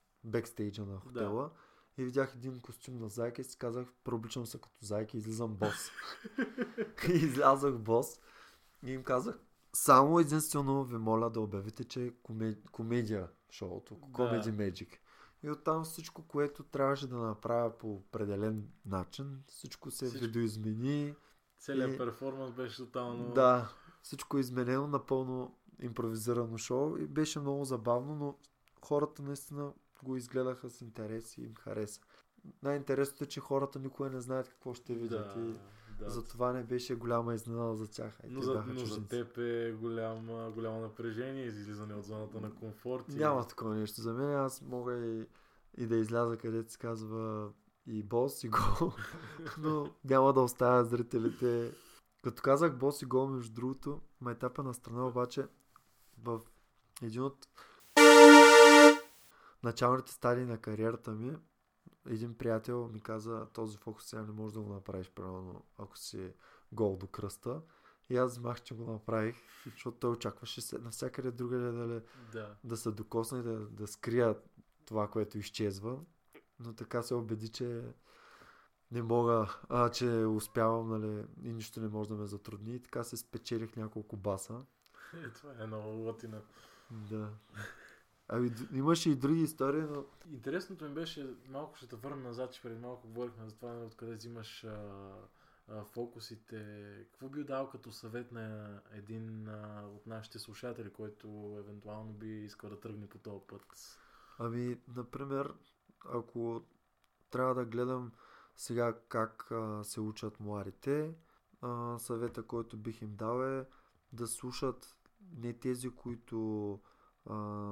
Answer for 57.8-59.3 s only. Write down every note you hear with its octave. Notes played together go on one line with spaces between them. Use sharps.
D4 A#4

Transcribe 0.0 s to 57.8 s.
бекстейджа на хотела. И видях един костюм на зайка и си казах, прообличам се като зайка и излизам бос. и излязах бос. И им казах, само единствено ви моля да обявите, че е коме... комедия шоуто, Comedy Magic. И оттам всичко, което трябваше да направя по определен начин, всичко се Всичко. видоизмени. Целият И- перформанс беше тотално... Да, всичко е изменено, напълно импровизирано шоу и беше много забавно, но хората наистина го изгледаха с интерес и им хареса. Най-интересното е, че хората никога не знаят какво ще видят да, и да. затова не беше голяма изненада за тях. А и Но, за, но за теб е голямо, голямо напрежение, излизане от зоната на комфорт. и- Няма такова нещо. За мен аз мога и, и да изляза където се казва и бос и гол, но няма да оставя зрителите. Като казах бос и гол, между другото, майтапа на страна обаче в един от